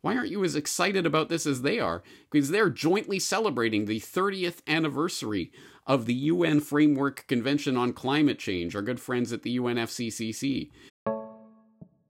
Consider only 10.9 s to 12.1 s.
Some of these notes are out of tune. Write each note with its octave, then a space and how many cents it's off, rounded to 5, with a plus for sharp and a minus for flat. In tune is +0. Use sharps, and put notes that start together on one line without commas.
A3 +0 C#5 +0